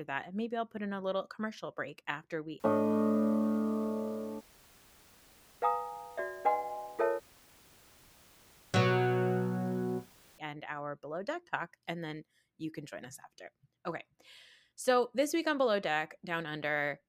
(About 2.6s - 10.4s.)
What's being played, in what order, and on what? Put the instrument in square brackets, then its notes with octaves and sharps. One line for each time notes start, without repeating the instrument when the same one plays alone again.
[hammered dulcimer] A2 D4 D#5
[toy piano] B4 F5 G#5 A#5 D#6
F#4 D5 E5
D4 B4 D#5 F#5 G#5 C6
F4 A4 A#4 C#5 E5 A5
[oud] B2 F#3